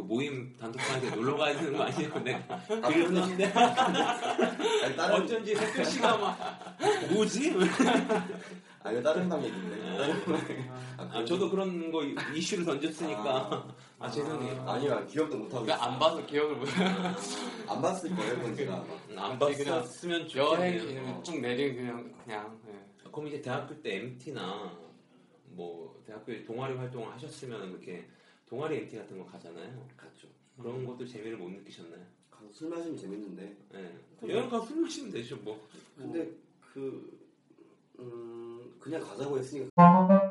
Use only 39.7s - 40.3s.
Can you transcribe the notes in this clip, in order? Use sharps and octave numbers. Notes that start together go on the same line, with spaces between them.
F3
F#3
G3